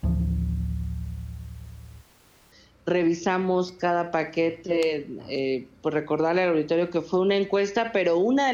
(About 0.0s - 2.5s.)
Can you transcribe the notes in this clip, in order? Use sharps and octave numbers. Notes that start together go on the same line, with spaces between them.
A1 D2 E3 F3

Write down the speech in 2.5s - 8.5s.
revisamos cada paquete, eh, por recordarle al auditorio que fue una encuesta, pero una de